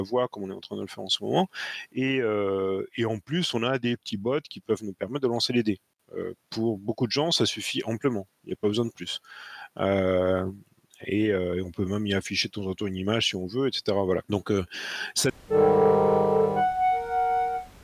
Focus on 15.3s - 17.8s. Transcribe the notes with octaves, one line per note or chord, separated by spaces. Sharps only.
G#2 D#3 G3 A4
F#5
A#4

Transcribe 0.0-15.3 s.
voix, comme on est en train de le faire en ce moment. Et, euh, et en plus, on a des petits bots qui peuvent nous permettre de lancer les dés. pour beaucoup de gens, ça suffit amplement. Il n'y a pas besoin de plus. Euh, et, on peut même y afficher de temps en temps une image si on veut, etc. Voilà. Donc euh, ça